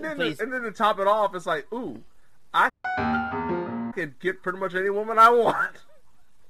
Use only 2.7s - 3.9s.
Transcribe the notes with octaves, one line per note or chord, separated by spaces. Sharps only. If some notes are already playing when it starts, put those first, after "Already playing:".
F#5
D#2
F6
E2
F3
A#2